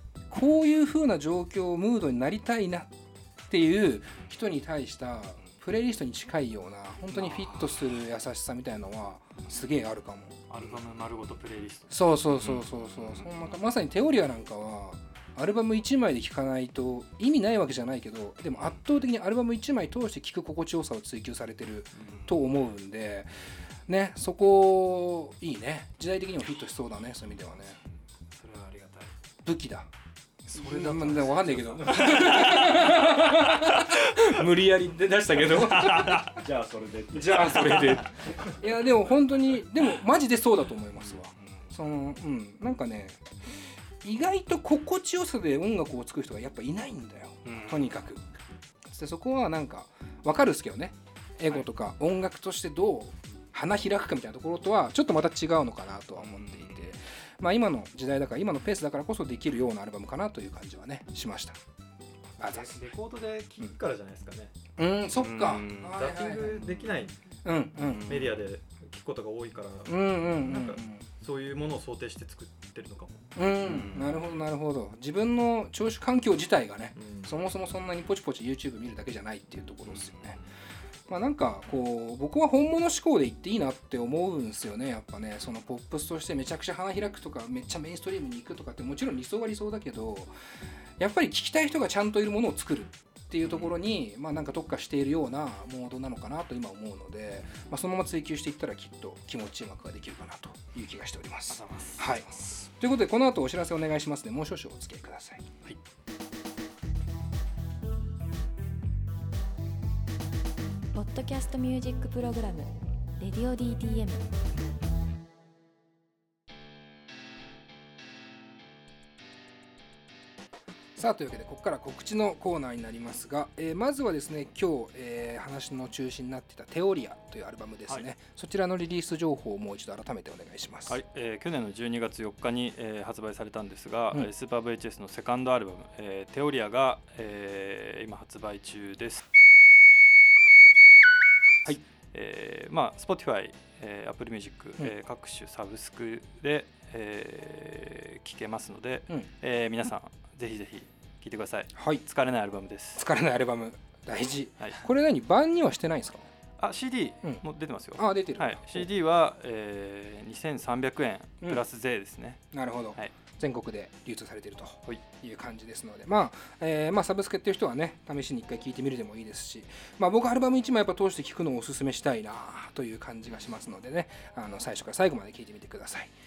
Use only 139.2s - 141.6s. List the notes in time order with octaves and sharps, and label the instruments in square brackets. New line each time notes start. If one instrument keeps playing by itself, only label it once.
[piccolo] C#7
D7
C#7
C#7
F#6
C#7
C#7
D7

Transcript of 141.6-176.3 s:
はいえーまあ、Spotify、えー、Apple Music、うん。えー各種サブスクで、えー聞けますので、うん。えー皆さんぜひぜひ聴いてください。はい、疲れないアルバムです、疲れないアルバム。大事。はい、これ何？版にはしてないんですか？あ CD うん。も出てますよ、あ出てる、はい、CD は、えー、2300円うん。プラス税ですね、なるほど、はい全国で流通されているとはい。いう感じですので、まあえーまあ、サブスクやってる人はね試しに一回聞いてみるでもいいですし、まあ、僕アルバム1枚やっぱ通して聞くのをおすすめしたいな という感じがしますのでねあの最初から最後まで聞いてみてください。